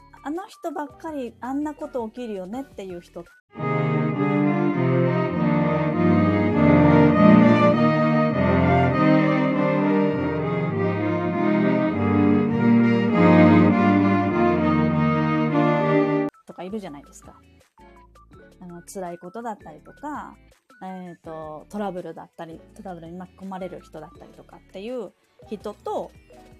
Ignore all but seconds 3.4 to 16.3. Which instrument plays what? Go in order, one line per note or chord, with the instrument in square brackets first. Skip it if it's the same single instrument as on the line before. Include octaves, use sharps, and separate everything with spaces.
[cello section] C3 D#3 A#3 D#4 G#4
D3 G3 D4 G#4
F4
C3 F3 C4 D#4
D#4
F2 D#3 A#3 D4 D#4
D#4
G2 F3 A#3 D#4 F4
G#4
F2 C3 D#3 A#3 D4
A#4
A#2 F3 G#3 D4 D#5
D5
D#3 A#3 D#4 D#5
F2 C3 G3 D4 D#5
F5
D#3 G3 C4 D#4 D#5
D5
D#3 G3 D4 C5
A#4
F2 C3 D#3
G#4
G#2 F3 A#3 D#4 G4
F4
C3 F3 G#3 D#4 F4
G4
G2 D3 G3 A#3 G#4
A#2 G3 A#3 A#4
A#4
G2 F3 A#3 D#4 G#4
G#2 G3 D4 F4
F4
F2 D#3 A#3 F4
D#4
D#3 A#3 D#4
D#3 A#3 D4 F4
G4